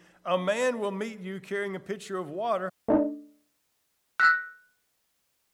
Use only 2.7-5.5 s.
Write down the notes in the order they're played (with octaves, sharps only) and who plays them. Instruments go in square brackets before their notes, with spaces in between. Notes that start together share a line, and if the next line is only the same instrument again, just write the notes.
[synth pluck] A3 D4 D#4
[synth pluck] E6 A#6 B6 [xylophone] F#6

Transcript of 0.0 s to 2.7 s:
a man will meet you carrying a pitcher of water.